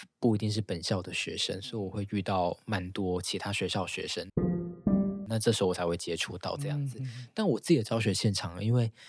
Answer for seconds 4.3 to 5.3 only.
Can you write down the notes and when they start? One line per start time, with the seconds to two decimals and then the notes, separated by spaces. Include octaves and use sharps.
4.37 F3
4.87 G3